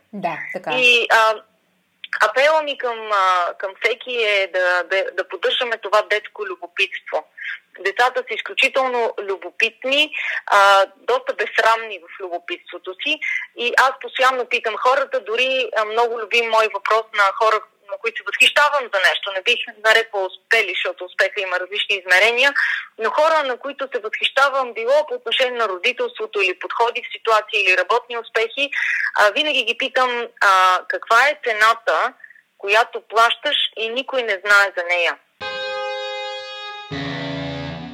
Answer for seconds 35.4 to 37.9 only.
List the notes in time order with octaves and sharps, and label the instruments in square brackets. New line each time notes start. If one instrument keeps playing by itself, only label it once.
[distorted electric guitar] G#4 [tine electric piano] C5
[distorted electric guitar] E2 [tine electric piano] C#3 B6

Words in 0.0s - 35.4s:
Да, така. И а, апела ми към, а, към всеки е да, да, да поддържаме това детско любопитство. Децата са изключително любопитни, а, доста безсрамни в любопитството си и аз постоянно питам хората, дори а, много любим мой въпрос на хора, на които се възхищавам за нещо. Не бих нарекла успели, защото успеха има различни измерения, но хора, на които се възхищавам, било по отношение на родителството или подходи в ситуации или работни успехи, а, винаги ги питам а, каква е цената, която плащаш и никой не знае за нея.